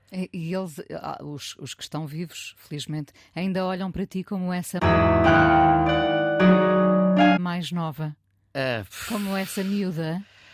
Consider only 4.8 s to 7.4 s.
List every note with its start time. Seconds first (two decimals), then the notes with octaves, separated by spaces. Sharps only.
4.81 E2 G#2 F#4 G#4 E6 B6
5.24 D#2 E4 G5 F6 F#6 C#7
5.86 D5 F#5
6.39 F#3 D#4 F#4 G#4 D5 D#5
7.17 D4 F5 G#5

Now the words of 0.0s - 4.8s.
E, eles, ah, os, os que estão vivos, felizmente, ainda olham para ti como essa